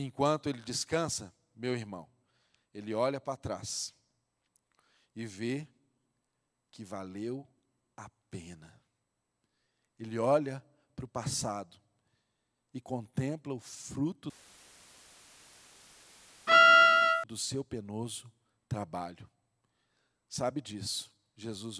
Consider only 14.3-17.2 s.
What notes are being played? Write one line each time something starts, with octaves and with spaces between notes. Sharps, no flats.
E5 F6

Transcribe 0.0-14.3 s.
enquanto ele descansa, meu irmão, ele olha para trás e vê que valeu a pena ele olha para o passado e contempla o fruto